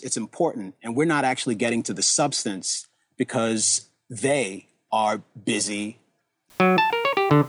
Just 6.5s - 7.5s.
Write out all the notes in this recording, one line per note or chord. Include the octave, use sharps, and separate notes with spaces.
F#3
A5
A#4
C#5
G4
D3